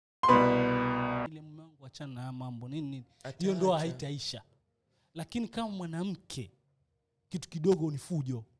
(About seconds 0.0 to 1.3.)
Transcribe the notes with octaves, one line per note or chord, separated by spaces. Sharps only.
C6
C2 B2 B4 B5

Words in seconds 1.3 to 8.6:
ile mume wangu achana na mambo nini nini. Hiyo ndoa haitaisha. Lakini kama mwanamke kitu kidogo ni fujo.